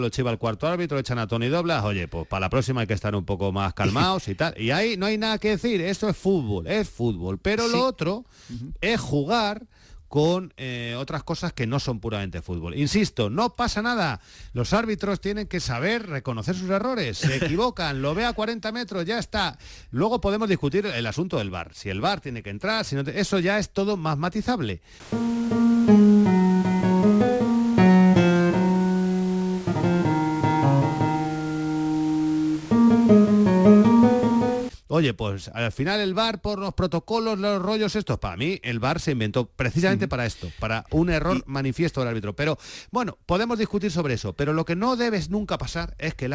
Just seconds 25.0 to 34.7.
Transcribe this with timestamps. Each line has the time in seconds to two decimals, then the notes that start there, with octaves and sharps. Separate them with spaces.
25.12 A#3
25.51 A#3
25.88 G#3
26.26 F#3
26.65 F#3
26.83 F#3
27.03 G#3
27.21 B3
27.40 A#3
27.78 F#3
28.16 F3
28.53 F#3
29.67 F3
29.75 D#3
29.83 F3
30.05 D#3
30.43 D#3
30.62 C#3
30.82 D#3
31.01 D#3
32.71 A#3
32.90 A#3
33.09 G#3
33.27 G#3
33.46 F#3
33.65 G#3
33.84 A#3
34.03 B3
34.23 A#3
34.41 B3